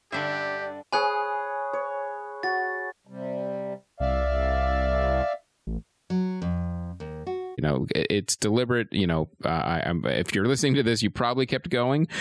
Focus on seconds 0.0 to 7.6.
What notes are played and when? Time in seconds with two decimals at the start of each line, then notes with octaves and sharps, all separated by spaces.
0.12 G2 D3 D4 G4 D5 E5
0.93 G#4 C#5 G#5 B5 D#6 F#6
1.73 C#5
2.43 F#4 A6
3.07 C3 G3
4.00 C2 D5 E5 F5
5.67 A1
6.10 F#3
6.42 F2
7.00 D#2
7.27 F#4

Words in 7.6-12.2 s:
No, it's deliberate. You know, uh, I, if you're listening to this, you probably kept going.